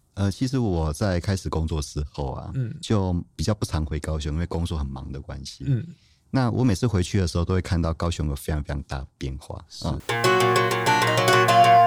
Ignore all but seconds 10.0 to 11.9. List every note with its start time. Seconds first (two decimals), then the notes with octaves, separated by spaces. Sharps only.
10.09 A#2
10.24 F#3 F#4
10.40 A#2
10.56 F#3
10.71 A#2
10.86 F#3 D4
11.02 A#2
11.07 D#4
11.17 F#3
11.28 A#2 F#4
11.48 F#3 F4
11.64 A#2